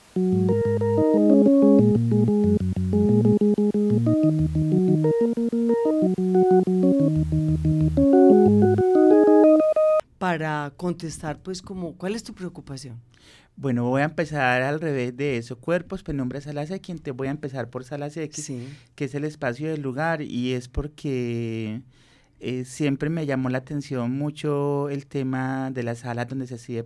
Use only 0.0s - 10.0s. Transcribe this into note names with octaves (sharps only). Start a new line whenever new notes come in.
F#3
G#2
A#4
G#2
A#4
D#4
G#3
C#4
C#4
G#3
A#2
A#2
G#3
G#3
F#2
F#2
F#2
G#3
A#2
G#3
G#3
G#3
G#3
A#2
D#4
D#3
D#2
D#3
F#3
D#3
A#4
A#3
A#3
A#3
A#4
D#4
F#3
F#3
F#4
F#3
F#3
C#4
D#3
D#2
D#3
D#2
D#3
D#2
C#4
F#4
G#3
G#2
F#4
F#4
D#4
G#4
D#4
D#5
D#5
D#5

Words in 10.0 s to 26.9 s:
para contestar, pues, como, cuál es tu preocupación? Bueno, voy a empezar al revés de eso. Cuerpos, penumbras, salas X. Te voy a empezar por salas X, Sí. que es el espacio del lugar, y es porque eh, siempre me llamó la atención mucho el tema de las salas donde se hacía